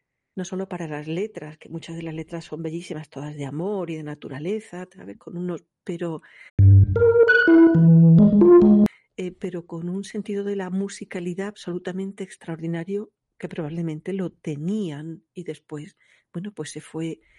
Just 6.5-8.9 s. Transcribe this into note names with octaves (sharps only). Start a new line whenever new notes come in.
G2
A#4
F#6
E4
E3
G#3
F4
G#3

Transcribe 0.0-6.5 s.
No solo para las letras, que muchas de las letras son bellísimas, todas de amor y de naturaleza, con unos, pero,